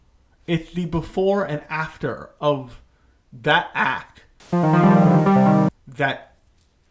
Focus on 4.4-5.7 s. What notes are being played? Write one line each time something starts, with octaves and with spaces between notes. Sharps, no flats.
F3
D#3
F3
G3
D#3
D3
D#3
G3
C3
D#3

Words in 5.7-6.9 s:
that